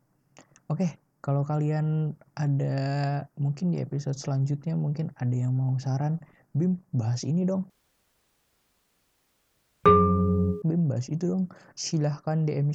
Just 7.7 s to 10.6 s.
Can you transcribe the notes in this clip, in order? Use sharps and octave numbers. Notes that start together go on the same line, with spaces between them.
F#2 F3 G#4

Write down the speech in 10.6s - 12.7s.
Bim bahas itu dong. Silahkan DM